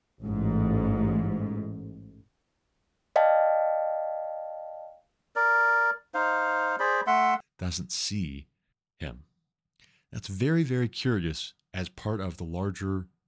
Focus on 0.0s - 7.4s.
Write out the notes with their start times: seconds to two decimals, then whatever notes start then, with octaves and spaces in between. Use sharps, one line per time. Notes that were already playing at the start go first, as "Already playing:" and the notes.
0.25 A1 G#2
3.16 D5 D#5 F5 G5 A5
5.36 A#4 D5
6.14 D#4 C5 F5
6.79 G#4 C5 D5 B5
7.07 A3 E5 F#5 C6